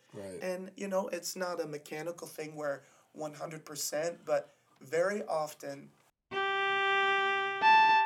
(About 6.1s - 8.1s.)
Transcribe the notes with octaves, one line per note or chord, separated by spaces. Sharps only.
G4
A5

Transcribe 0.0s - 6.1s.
Right. And, you know, it's not a mechanical thing where 100%, but very often